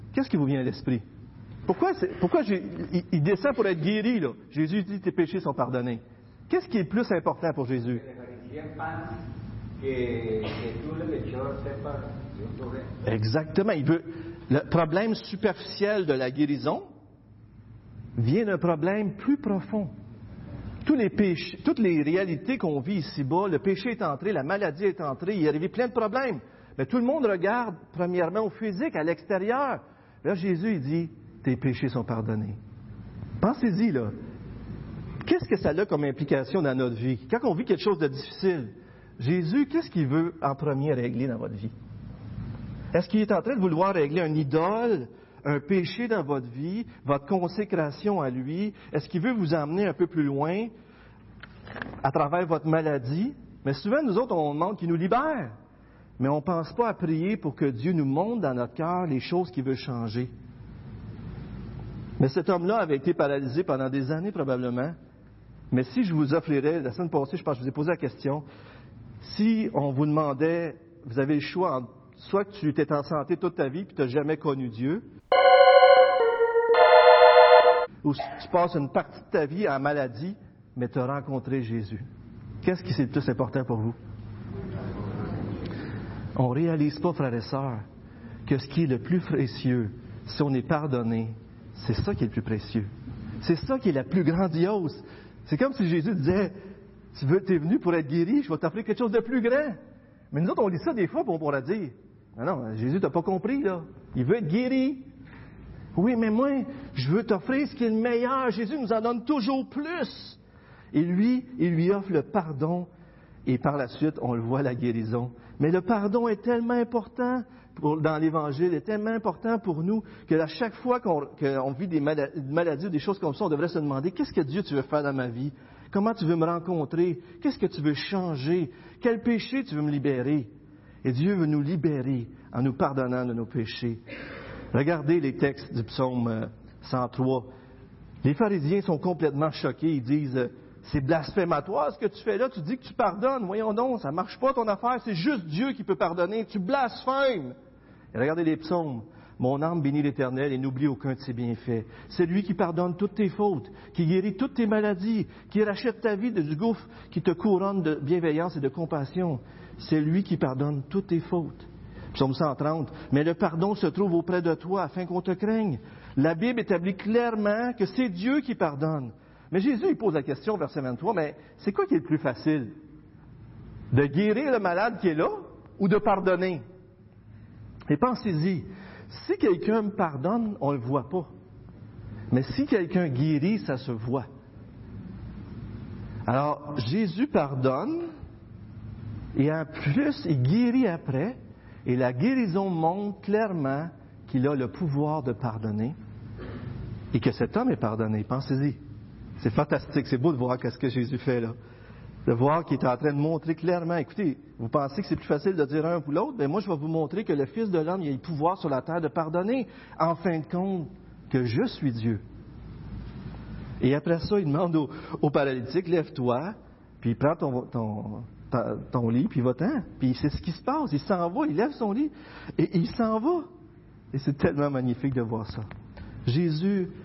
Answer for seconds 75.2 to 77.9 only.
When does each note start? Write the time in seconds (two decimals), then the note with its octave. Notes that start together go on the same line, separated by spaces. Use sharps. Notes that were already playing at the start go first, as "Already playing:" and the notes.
75.32 C5 C#5 F#5 C6
76.20 A#4
76.74 B4 D#5 F5 A5 C6